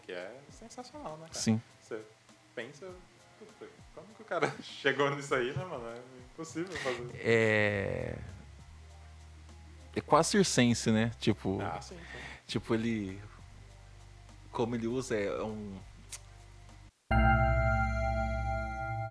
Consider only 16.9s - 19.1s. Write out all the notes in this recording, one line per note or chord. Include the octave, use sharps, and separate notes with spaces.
B1 A2 E5 G5 F6 C7